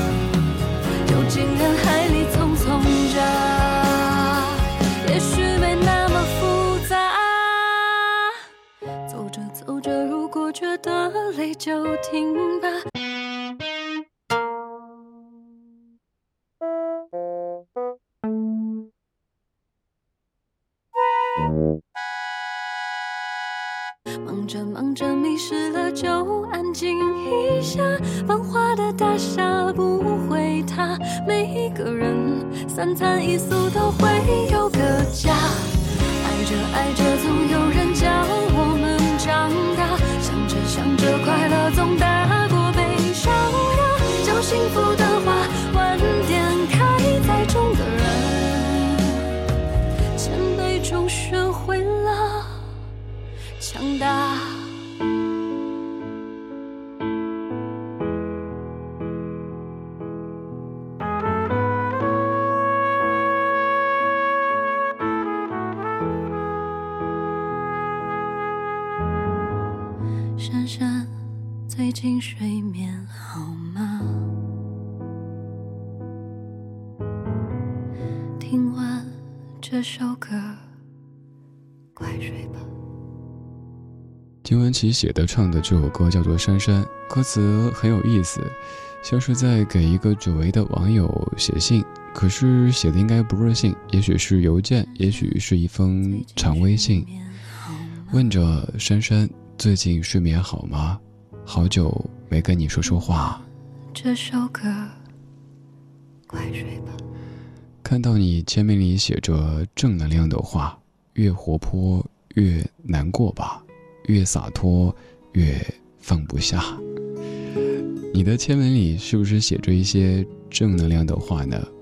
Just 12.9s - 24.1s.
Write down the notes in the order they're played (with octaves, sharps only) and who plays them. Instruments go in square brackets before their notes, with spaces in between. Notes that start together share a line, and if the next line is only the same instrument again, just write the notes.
[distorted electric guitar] B3
D#4
[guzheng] A#3 F5
[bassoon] E4
F3
B3
[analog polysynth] A3
[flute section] B4 A#5
[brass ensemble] D#2
[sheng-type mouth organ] F#5 G#5 B5